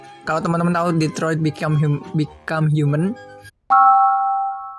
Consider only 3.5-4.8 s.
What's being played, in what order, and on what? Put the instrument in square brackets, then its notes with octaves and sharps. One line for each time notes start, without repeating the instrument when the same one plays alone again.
[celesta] G5 C#6 E6 F6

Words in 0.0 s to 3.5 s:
Kalau teman-teman tahu Detroit Become hum, Become Human